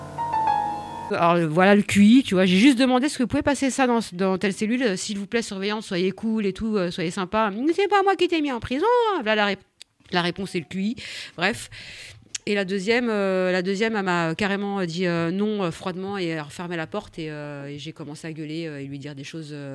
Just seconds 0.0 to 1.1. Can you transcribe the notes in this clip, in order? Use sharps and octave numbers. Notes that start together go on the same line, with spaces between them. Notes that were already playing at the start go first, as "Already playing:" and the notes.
Already playing: F#1 D3
A#5
A5
G#5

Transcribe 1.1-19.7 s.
Alors voilà le QI, tu vois. J'ai juste demandé est-ce que vous pouvez passer ça dans, dans telle cellule, euh, s'il vous plaît, surveillant, soyez cool et tout, euh, soyez sympa. C'est pas moi qui t'ai mis en prison. Voilà la, la réponse est le QI. Bref. Et la deuxième, euh, la deuxième, elle m'a carrément dit euh, non euh, froidement et a refermé la porte et, j'ai commencé à gueuler et lui dire des choses